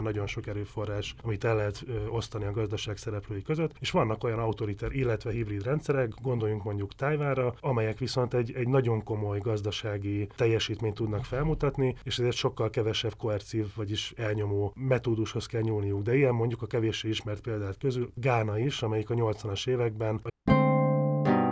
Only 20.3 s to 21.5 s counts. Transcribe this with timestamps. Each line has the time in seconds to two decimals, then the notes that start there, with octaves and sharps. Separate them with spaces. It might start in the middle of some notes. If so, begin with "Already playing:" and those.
20.47 D3 G#3 A3 C4 C5
21.25 G2 B2 D#4